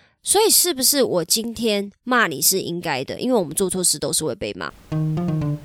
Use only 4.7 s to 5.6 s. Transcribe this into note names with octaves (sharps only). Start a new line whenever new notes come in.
D#3
F3
D#3
D3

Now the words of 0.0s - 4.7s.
所以是不是我今天骂你是应该的？因为我们做错事都是会被骂。